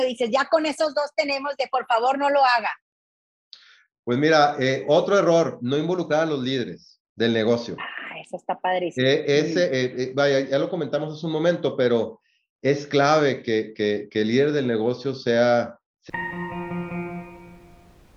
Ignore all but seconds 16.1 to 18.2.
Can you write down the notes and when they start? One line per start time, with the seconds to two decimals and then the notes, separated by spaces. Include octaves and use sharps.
16.14 F3 A#5
16.33 F3
16.52 F3
16.71 F3
16.91 F3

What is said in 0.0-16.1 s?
Dices, ya con esos dos tenemos de por favor no lo haga. Pues mira, otro error, no involucrar a los líderes del negocio. Ah, eso está padrísimo. ese, vaya, ya lo comentamos hace un momento, pero es clave que, el líder del negocio sea,